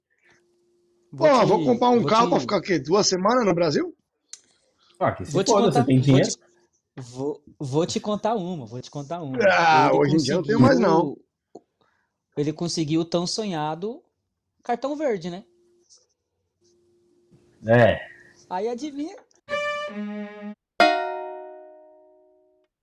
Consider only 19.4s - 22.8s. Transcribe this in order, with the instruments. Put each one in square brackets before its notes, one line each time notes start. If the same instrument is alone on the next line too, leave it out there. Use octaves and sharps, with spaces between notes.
[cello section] D5
G#3
[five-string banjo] D#4 F#4 F5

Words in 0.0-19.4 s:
Vou Pô, te... vou comprar um vou carro te... pra ficar aqui duas semanas no Brasil? Ah, que se vou pode, contar... você tem dinheiro. Vou, vou te contar uma, vou te contar uma. Ah, Ele hoje em dia não tenho mais não ele conseguiu o tão sonhado cartão verde, né? É. Aí adivinha?